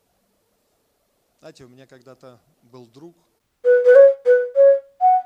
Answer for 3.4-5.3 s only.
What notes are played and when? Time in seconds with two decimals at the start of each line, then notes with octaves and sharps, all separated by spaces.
3.64 B4
3.85 B4
3.95 C#5
4.26 B4
4.56 C#5
5.01 F#5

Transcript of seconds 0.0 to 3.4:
Знаете, у меня когда-то был друг,